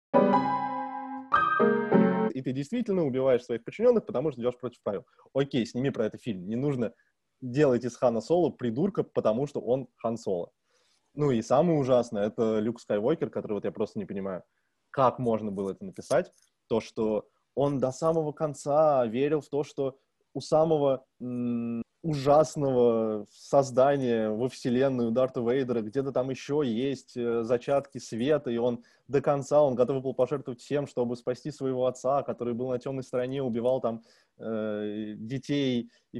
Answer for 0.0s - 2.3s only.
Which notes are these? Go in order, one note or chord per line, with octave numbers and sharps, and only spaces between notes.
G3 G#3 B3 C#4
C4 G#5 B5
D6 D#6 G6
G#3 A#3
F#3 A3 C4 A4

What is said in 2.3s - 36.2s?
и ты действительно убиваешь своих подчиненных, потому что идешь против правил. Окей, сними про это фильм. Не нужно делать из Хана Соло придурка, потому что он Хан Соло. Ну и самое ужасное, это Люк Скайуокер, который вот я просто не понимаю, как можно было это написать то, что он до самого конца верил в то, что у самого ужасного создания во вселенную Дарта Вейдера где-то там еще есть э, зачатки света, и он до конца, он готов был пожертвовать всем, чтобы спасти своего отца, который был на темной стороне, убивал там э, детей и